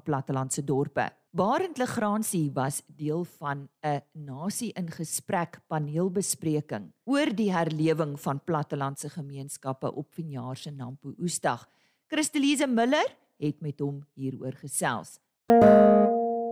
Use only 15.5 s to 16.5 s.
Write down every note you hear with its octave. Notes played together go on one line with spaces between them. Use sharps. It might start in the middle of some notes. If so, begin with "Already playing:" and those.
Already playing: A#3
G#3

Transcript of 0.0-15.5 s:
plattelandse dorpe. Barend Legrandsie was deel van 'n nasie in gesprek paneelbespreking oor die herlewing van plattelandse gemeenskappe op vanjaar se Nampo Oesdag. Christelise Miller het met hom hieroor gesels.